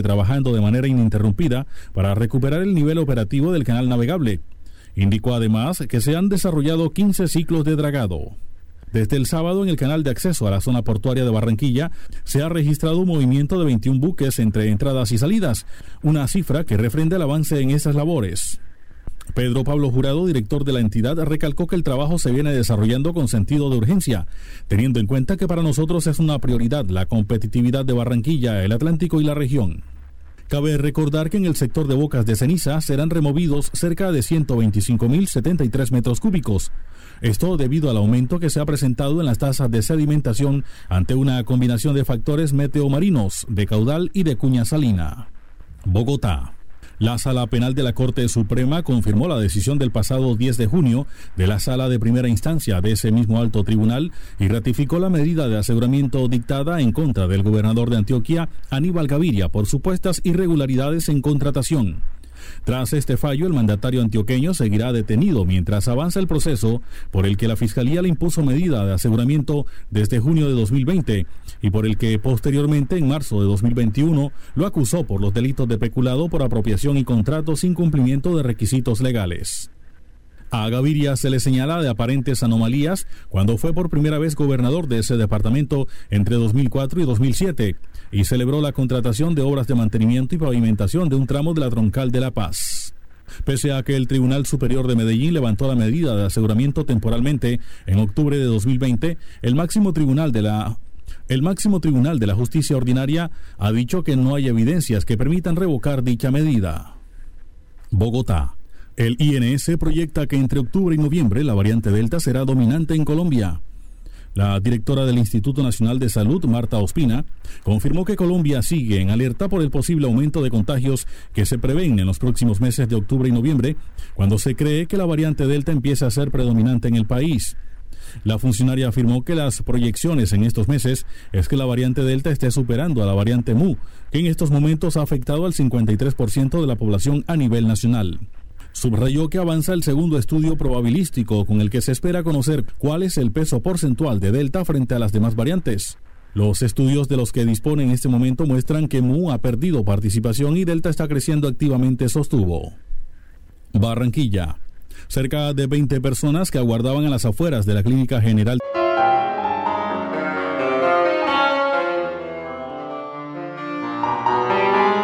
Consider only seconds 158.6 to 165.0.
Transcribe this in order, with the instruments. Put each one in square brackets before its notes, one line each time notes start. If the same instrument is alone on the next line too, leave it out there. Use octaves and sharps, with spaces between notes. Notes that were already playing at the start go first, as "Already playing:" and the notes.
Already playing: [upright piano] C#5
[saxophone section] F4 [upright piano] E5
[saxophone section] B2 [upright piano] G5
[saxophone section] G#3
[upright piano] G#5
[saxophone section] G2 [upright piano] A5
[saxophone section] G#3 [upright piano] A#5
[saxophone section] F#2
D#3
F#2
C3
F3
D#4
[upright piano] G#5
[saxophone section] C#4 [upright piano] A5
[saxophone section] C#4
F3
E2
E3
C3
D3
D4
D3
F3
D4
A#2
[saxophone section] B2 [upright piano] A#5
[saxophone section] B2 [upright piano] A#5
[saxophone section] G3 [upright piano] A5
[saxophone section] G#3 [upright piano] G#5